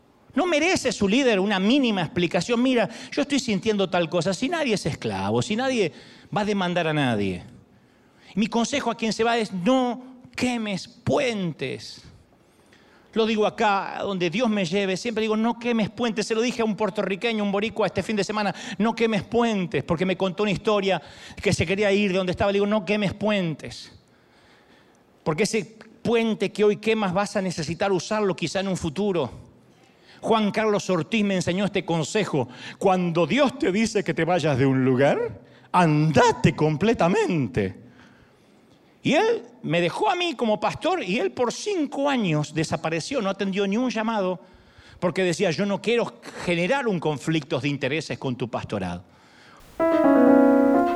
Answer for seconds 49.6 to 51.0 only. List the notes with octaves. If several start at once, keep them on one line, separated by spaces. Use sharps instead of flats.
E4
D#4
C#4
B3
C#4
F4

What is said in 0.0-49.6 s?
No merece su líder una mínima explicación. Mira, yo estoy sintiendo tal cosa. Si nadie es esclavo, si nadie va a demandar a nadie. Mi consejo a quien se va es no quemes puentes. Lo digo acá, donde Dios me lleve, siempre digo, no quemes puentes. Se lo dije a un puertorriqueño, un boricua este fin de semana, no quemes puentes, porque me contó una historia que se quería ir de donde estaba. Le digo, no quemes puentes. Porque ese puente que hoy quemas vas a necesitar usarlo quizá en un futuro. Juan Carlos Ortiz me enseñó este consejo. Cuando Dios te dice que te vayas de un lugar, andate completamente. Y él me dejó a mí como pastor y él por cinco años desapareció, no atendió ni un llamado porque decía, yo no quiero generar un conflicto de intereses con tu pastorado.